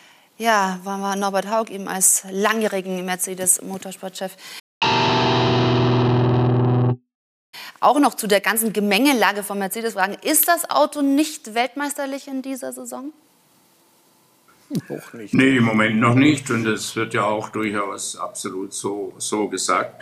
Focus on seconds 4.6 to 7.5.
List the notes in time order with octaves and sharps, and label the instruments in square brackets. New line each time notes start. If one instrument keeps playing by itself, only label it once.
[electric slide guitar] B2 E4 G4 A#4 A5 A#5